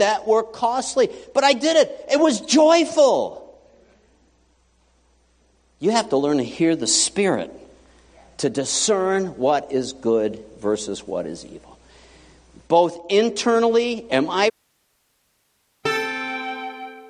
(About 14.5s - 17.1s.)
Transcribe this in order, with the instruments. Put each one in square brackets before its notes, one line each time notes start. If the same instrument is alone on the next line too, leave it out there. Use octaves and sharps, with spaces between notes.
[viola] C4 G5 [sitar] A4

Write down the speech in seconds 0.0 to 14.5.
that were costly. But I did it. It was joyful. You have to learn to hear the Spirit to discern what is good versus what is evil. Both internally, am I